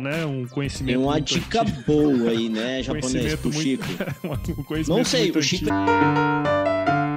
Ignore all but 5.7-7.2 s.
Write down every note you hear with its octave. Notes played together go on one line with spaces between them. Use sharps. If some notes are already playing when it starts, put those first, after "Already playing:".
Already playing: G2
A#4
D3
A#4
G2 D5
E5
D3 F5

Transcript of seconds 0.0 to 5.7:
né? Um conhecimento. Tem uma dica antigo. boa aí, né, japonês, pro muito, Chico. um não sei, o Chico antigo.